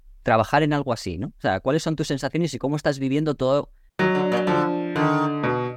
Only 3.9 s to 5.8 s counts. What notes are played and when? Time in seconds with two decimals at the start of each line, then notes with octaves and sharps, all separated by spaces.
3.99 D#3 F#3
4.15 D3
4.32 A#2
4.47 D3 F3
4.96 D3 D#3
5.43 B2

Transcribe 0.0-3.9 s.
trabajar en algo así, ¿no? O sea, cuáles son tus sensaciones y cómo estás viviendo todo